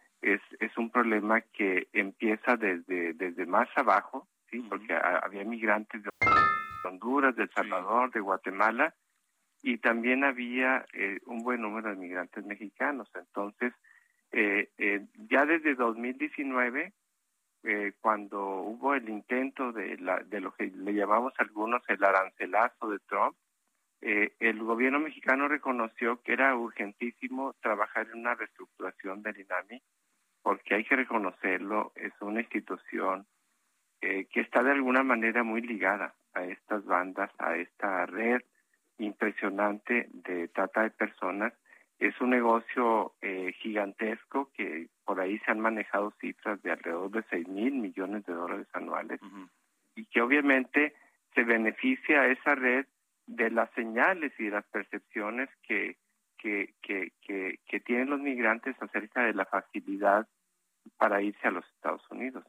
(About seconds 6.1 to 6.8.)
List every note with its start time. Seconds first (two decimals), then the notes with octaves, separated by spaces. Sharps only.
6.22 C7
6.26 E6
6.31 D#6
6.36 A6